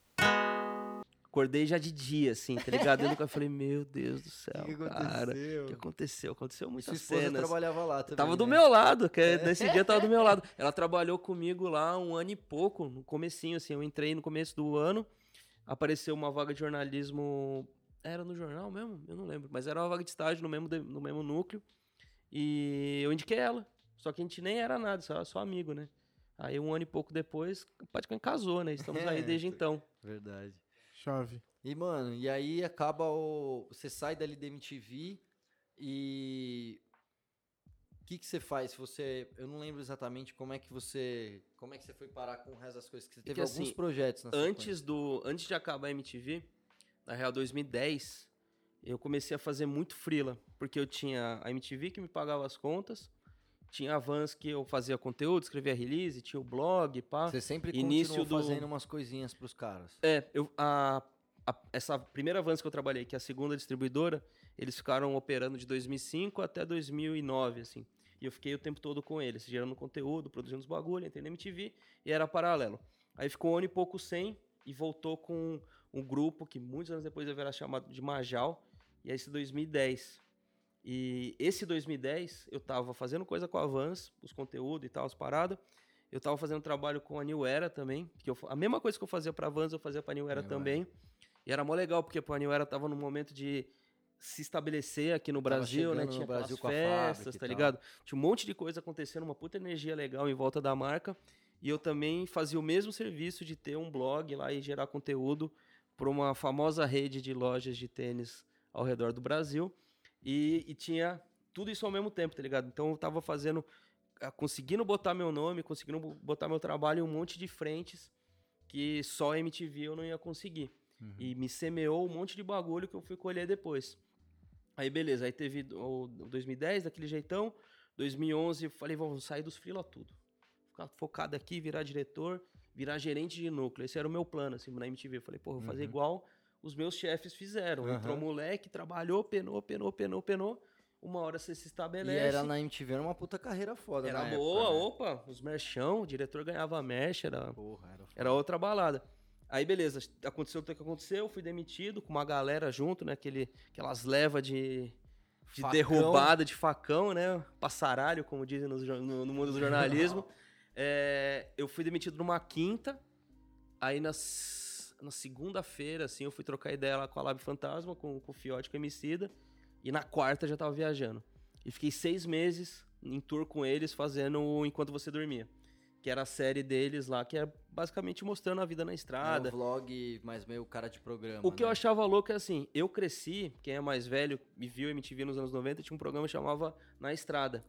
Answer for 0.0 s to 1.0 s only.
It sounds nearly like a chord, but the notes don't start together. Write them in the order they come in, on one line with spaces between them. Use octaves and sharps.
F#4 G#3 B3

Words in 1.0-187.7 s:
Acordei já de dia, assim, tá ligado? Do eu falei, meu Deus do céu, O que cara. O que aconteceu? Aconteceu Sua muitas esposa cenas. trabalhava lá também, Tava do né? meu lado, que é- nesse dia tava do meu lado. Ela trabalhou comigo lá um ano e pouco, no comecinho, assim. Eu entrei no começo do ano, apareceu uma vaga de jornalismo. Era no jornal mesmo? Eu não lembro. Mas era uma vaga de estágio no mesmo, no mesmo núcleo. E eu indiquei ela. Só que a gente nem era nada, só, só amigo, né? Aí um ano e pouco depois, praticamente casou, né? Estamos aí É, desde então. Verdade. Chove. E, mano, e aí acaba o... Você sai dali da MTV e... O que que você faz? Você... Eu não lembro exatamente como é que você... Como é que você foi parar com o resto das coisas. Que você teve que, alguns assim, projetos na antes do antes de acabar a MTV, na real 2010, eu comecei a fazer muito freela, porque eu tinha a MTV que me pagava as contas, tinha a Vans que eu fazia conteúdo, escrevia release, tinha o blog, pá. Você sempre Início do- fazendo umas coisinhas pros caras. É, eu, a, a- essa primeira Vans que eu trabalhei, que é a segunda distribuidora, eles ficaram operando de 2005 até 2009, assim. E eu fiquei o tempo todo com eles, gerando conteúdo, produzindo os bagulho, entrei na MTV e era paralelo. Aí ficou um ano e pouco sem e voltou com um grupo que muitos anos depois era chamado de Majal, e é esse 2010. E esse 2010, eu tava fazendo coisa com a Vans, os conteúdos e tal, as paradas. Eu tava fazendo trabalho com a New Era também, que eu, a mesma coisa que eu fazia pra Vans, eu fazia pra New Era New também. E era mó legal, porque pô, a New Era tava num momento de se estabelecer aqui no Tava Brasil, né? Tinha Brasil festas, tá ligado? Tinha um monte de coisa acontecendo, uma puta energia legal em volta da marca. E eu também fazia o mesmo serviço de ter um blog lá e gerar conteúdo para uma famosa rede de lojas de tênis ao redor do Brasil. E, e tinha tudo isso ao mesmo tempo, tá ligado? Então eu tava fazendo, ah, conseguindo botar meu nome, conseguindo bo- botar meu trabalho em um monte de frentes que só a MTV eu não ia conseguir. E me semeou um monte de bagulho que eu fui colher depois. Aí beleza, aí teve o 2010 daquele jeitão, 2011 eu falei, vamos sair dos freela tudo. Ficar focado aqui, virar diretor, virar gerente de núcleo. Esse era o meu plano, assim, na MTV. Eu falei, pô, vou fazer igual os meus chefes fizeram. Entrou Aham. moleque, trabalhou, penou, penou, penou, penou. Uma hora você se E estabelece. era na MTV, era uma puta carreira foda Era na boa, época, né? opa, os merchão, o diretor ganhava merch, era, Porra, era era outra balada. Aí, beleza, aconteceu o que aconteceu, fui demitido com uma galera junto, né? Aquele, aquelas levas de, de Facão. derrubada de facão, né? Passaralho, como dizem no, no- no mundo do jornalismo. É, eu fui demitido numa quinta, aí nas, na segunda-feira, assim, eu fui trocar ideia lá com a Lab Fantasma, com, com o Fiote, com o Emicida, e na quarta já tava viajando. E fiquei seis meses em tour com eles, fazendo o Enquanto Você Dormia. Que era a série deles lá, que é basicamente mostrando a vida na Era estrada. um vlog, mas meio cara de programa. O que eu né? achava louco é assim, eu cresci, quem é mais velho e viu MTV nos anos 90, tinha um programa que chamava Na Estrada.